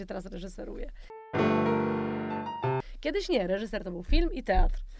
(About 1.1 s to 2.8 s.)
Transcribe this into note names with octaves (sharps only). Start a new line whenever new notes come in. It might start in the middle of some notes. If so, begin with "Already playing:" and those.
Already playing: A4
G1 G2 F3 A3
A#4
A5
A#5
C3 A5